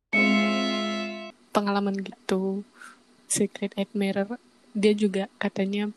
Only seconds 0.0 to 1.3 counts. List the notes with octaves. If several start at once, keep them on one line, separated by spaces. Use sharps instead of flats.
G#3 C4 F4 E5 C#7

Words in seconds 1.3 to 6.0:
pengalaman gitu. Secret admirer dia juga katanya